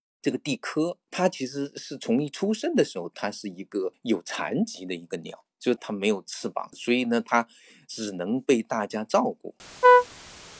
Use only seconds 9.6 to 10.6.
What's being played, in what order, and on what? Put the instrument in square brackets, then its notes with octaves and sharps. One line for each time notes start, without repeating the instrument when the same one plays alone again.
[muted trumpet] B4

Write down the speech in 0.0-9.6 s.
这个地科，它其实是从一出生的时候，它是一个有残疾的一个鸟。就是它没有翅膀，所以呢，它只能被大家照顾。